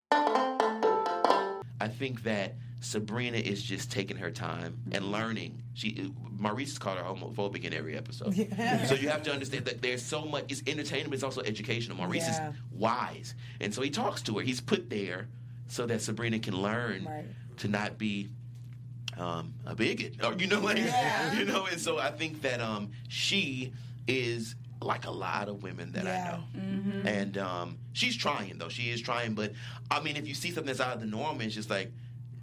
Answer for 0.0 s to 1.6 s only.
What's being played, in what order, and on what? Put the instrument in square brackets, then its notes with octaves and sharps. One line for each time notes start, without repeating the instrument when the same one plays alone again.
[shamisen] D4
A3
C4
A3
[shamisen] G3 [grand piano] A4
[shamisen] F3
F3
G3